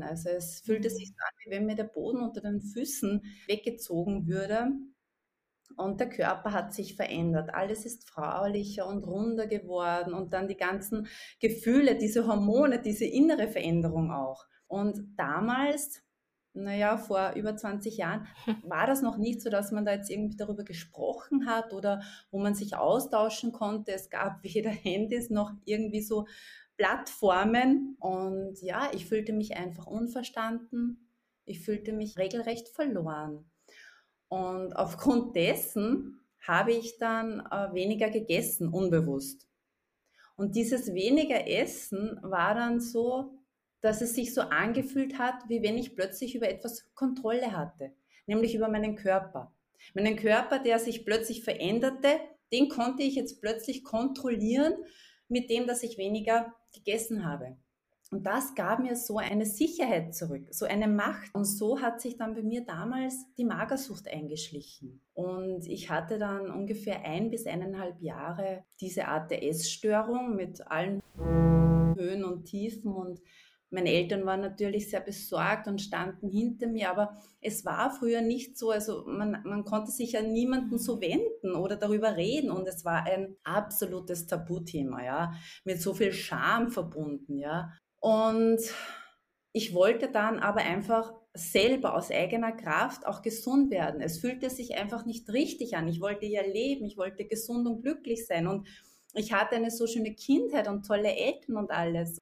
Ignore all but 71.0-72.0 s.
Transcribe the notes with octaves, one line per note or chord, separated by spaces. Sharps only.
C#2 E3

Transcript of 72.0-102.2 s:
Höhen und Tiefen und meine Eltern waren natürlich sehr besorgt und standen hinter mir, aber es war früher nicht so, also man, man konnte sich an niemanden so wenden oder darüber reden und es war ein absolutes Tabuthema, ja, mit so viel Scham verbunden, ja. Und ich wollte dann aber einfach selber aus eigener Kraft auch gesund werden. Es fühlte sich einfach nicht richtig an. Ich wollte ja leben, ich wollte gesund und glücklich sein und ich hatte eine so schöne Kindheit und tolle Eltern und alles.